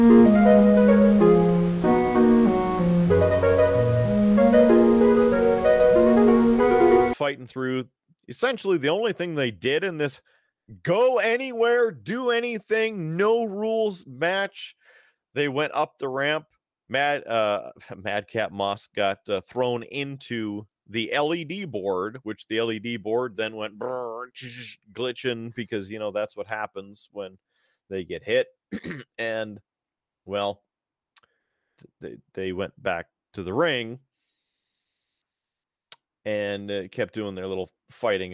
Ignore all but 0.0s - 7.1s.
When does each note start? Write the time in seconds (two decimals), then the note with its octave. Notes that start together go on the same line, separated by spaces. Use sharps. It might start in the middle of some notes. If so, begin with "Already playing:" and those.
Already playing: A#3
0.10 F4 G#4
0.25 G#3 D#5
0.35 F5
0.45 B4 D#5
0.56 G#3
0.77 B4
0.88 A#4 C#5
1.20 F3 F4 G#4
1.83 B3 D#4 F#4
2.15 A#3 D#4 F#4
2.47 F#3
2.79 F3
3.10 F#2 G#4 B4
3.21 B4 D#5
3.31 B4 D#5
3.42 A#4 C#5
3.57 B4 D#5
3.74 A#2
4.05 G#3
4.37 A#3 C#5 F5
4.52 B4 D#5
4.69 F4 G#4
5.01 G#4 B4
5.17 G#4 B4
5.32 F#3 A#4 C#5
5.57 C#5
5.64 B4 D#5
5.80 B4 D#5
5.95 A#3 F4
6.06 F#4
6.16 G#4
6.27 F#4 A#4
6.59 B3 G#4 B4
6.70 F#4 A#4
6.80 F4 G#4
6.91 F#4 A#4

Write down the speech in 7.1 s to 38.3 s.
fighting through. Essentially, the only thing they did in this go anywhere, do anything, no rules match. They went up the ramp. Mad uh, Madcap Moss got uh, thrown into the LED board, which the LED board then went brrr, glitching because you know that's what happens when they get hit. and well, they they went back to the ring and uh, kept doing their little fighting